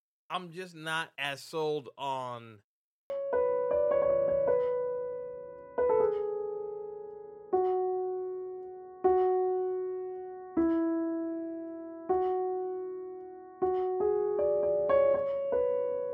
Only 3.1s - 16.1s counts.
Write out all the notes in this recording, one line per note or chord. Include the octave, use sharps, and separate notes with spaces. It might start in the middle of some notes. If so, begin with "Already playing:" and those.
Already playing: C#5
B4
D5
C#5
C#5
D5
C#5
B4
B4
A4
G#4
F#4
F#4
E4
F#4
F#4
G#4
D5
D5
C#5
C#5
B4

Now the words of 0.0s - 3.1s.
I'm just not as sold on